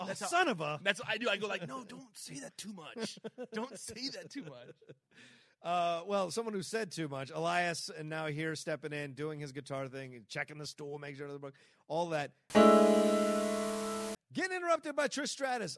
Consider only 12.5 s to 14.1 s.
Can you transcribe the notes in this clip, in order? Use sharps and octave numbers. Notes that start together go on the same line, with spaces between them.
G#3 A3 D4 E4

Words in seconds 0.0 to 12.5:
Oh, That's how- son of a. That's what I do. I go like, no, don't say that too much. Don't say that too much. Uh, well, someone who said too much, Elias, and now here stepping in, doing his guitar thing, checking the stool, making sure the book, all that.